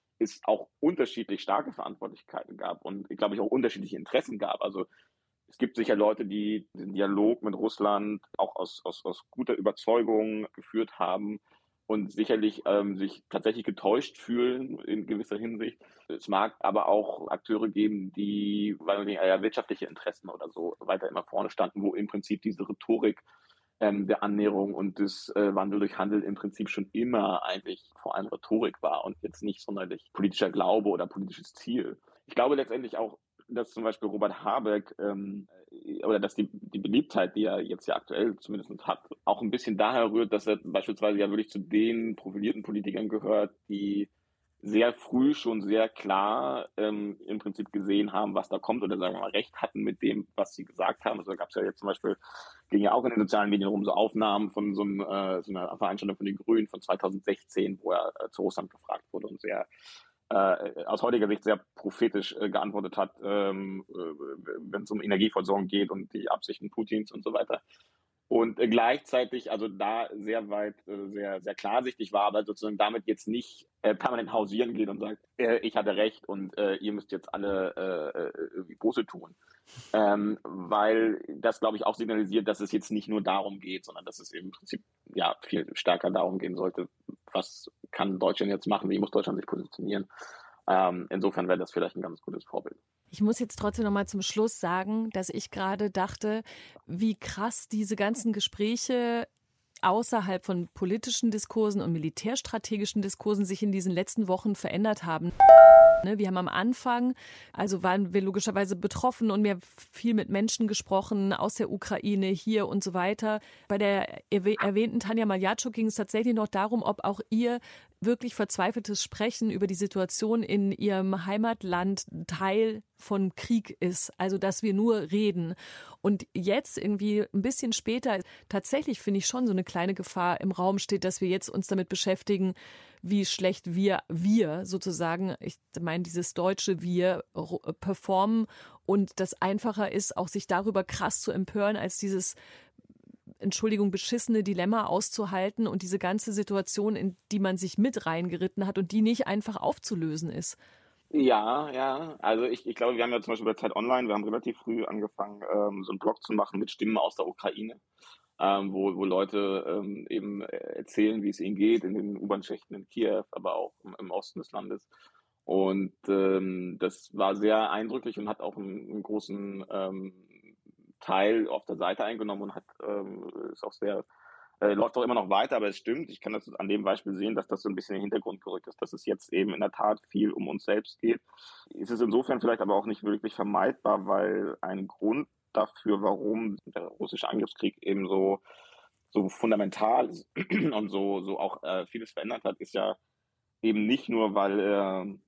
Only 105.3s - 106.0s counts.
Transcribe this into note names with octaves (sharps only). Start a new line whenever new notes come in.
G5
E5
F6